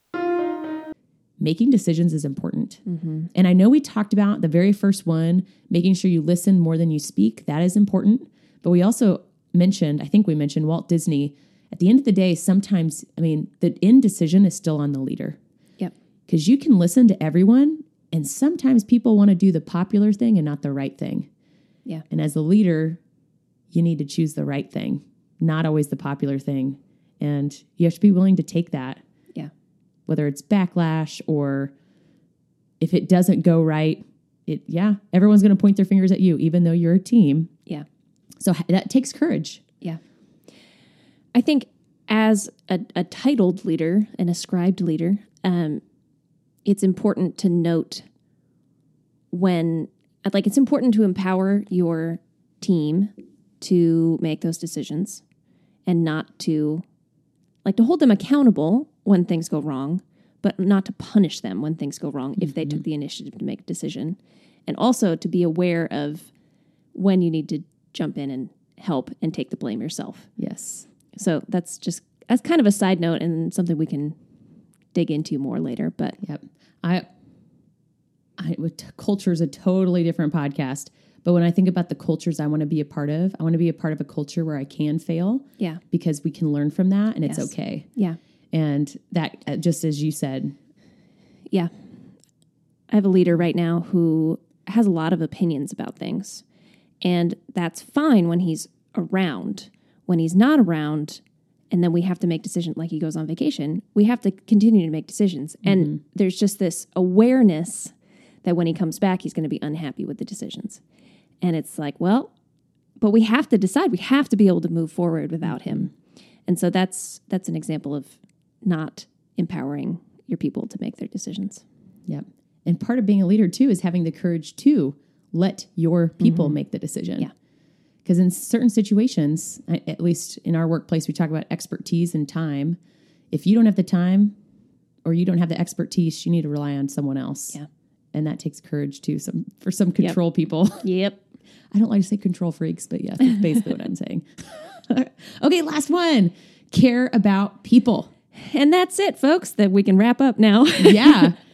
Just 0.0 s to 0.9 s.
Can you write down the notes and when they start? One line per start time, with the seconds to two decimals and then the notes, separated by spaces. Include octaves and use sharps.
0.14 F4
0.39 D#4
0.64 D#4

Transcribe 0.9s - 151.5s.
making decisions is important. Mm-hmm. And I know we talked about the very first one, making sure you listen more than you speak. That is important. But we also mentioned, I think we mentioned Walt Disney. At the end of the day, sometimes, I mean, the end decision is still on the leader Yep. because you can listen to everyone, and sometimes people want to do the popular thing and not the right thing. Yeah. And as a leader, you need to choose the right thing, not always the popular thing. And you have to be willing to take that, Yeah. whether it's backlash or if it doesn't go right. It yeah, everyone's going to point their fingers at you, even though you're a team. Yeah. So that takes courage. Yeah. I think as a, a titled leader, an ascribed leader, um, it's important to note when, like, it's important to empower your team to make those decisions and not to, like, to hold them accountable when things go wrong, but not to punish them when things go wrong if they took the initiative to make a decision. And also to be aware of when you need to jump in and help and take the blame yourself. Yes. So that's just that's kind of a side note and something we can dig into more later. But Yep. I, I with culture is a totally different podcast. But when I think about the cultures I want to be a part of, I want to be a part of a culture where I can fail yeah, because we can learn from that and it's okay. yeah, And that, uh, just as you said, yeah. I have a leader right now who has a lot of opinions about things, and that's fine when he's around. When he's not around, and then we have to make decisions like he goes on vacation, we have to continue to make decisions. And mm-hmm. there's just this awareness that when he comes back, he's going to be unhappy with the decisions. And it's like, well, but we have to decide. We have to be able to move forward without him. And so that's that's an example of not empowering your people to make their decisions. Yep. And part of being a leader too is having the courage to let your people mm-hmm. make the decision. Yeah. Because in certain situations, at least in our workplace, we talk about expertise and time. If you don't have the time or you don't have the expertise, you need to rely on someone else. Yeah. And that takes courage too. Some for some control people. Yep. I don't like to say control freaks, but yeah, that's basically what I'm saying. okay, last one. Care about people. And that's it, folks, that we can wrap up now. yeah.